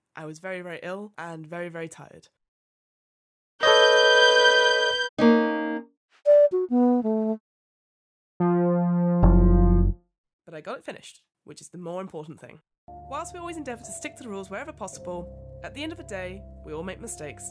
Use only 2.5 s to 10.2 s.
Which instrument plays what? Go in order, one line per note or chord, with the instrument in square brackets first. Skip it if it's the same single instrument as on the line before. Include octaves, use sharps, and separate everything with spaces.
[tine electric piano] A4 C#5 D#5 [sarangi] B4 [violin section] G6
[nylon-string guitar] A#3 C#4 D#4
[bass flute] D5
F#4
B3
A3
[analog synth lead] F3
[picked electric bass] F#1